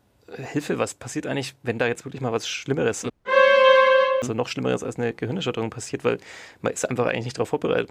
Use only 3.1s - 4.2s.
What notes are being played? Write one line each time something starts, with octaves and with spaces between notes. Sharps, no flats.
C5 C#5